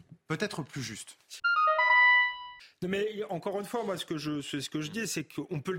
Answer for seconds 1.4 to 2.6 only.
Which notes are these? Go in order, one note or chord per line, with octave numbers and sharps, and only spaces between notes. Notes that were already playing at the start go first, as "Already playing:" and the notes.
F6
D#6
D#5
B5
B5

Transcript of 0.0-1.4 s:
peut-être plus juste.